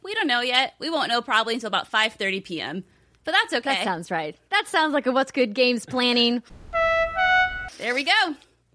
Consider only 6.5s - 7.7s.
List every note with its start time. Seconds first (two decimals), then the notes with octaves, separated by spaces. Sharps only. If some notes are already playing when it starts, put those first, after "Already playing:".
6.74 E5
7.17 F#5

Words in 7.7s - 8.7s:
there we go.